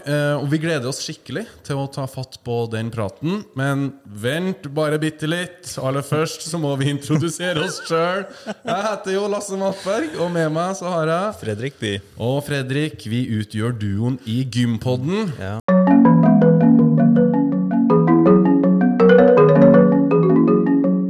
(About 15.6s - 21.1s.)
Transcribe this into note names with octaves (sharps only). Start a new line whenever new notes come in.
F#3 C#5
A#3 C#4
E3
G#3 B3
E3 B4
A#3 C#4
D#3
F#3 A#3
F#3 B4
C#4
F#3
A#3 C#4
E3 G#4
B3 E4
F#3 G#4
C#4
F#3
B3
F#3 A#4
B4
B3 C#5
B4
D#3 G#4
C#5
F#3 A#3 C#4
C#5
F#3 B4
C#4
E3 G#4
F#4
A#3 C#4
E4
F#3 G#4
C#4
F#3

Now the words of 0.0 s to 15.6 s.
Eh, og vi gleder oss skikkelig til å ta fatt på den praten. Men vent bare bitte litt. Aller først så må vi introdusere oss sjøl. Jeg heter jo Lasse Mattberg, og med meg så har jeg Fredrik By. og Fredrik, vi utgjør duoen i Gympodden. Ja.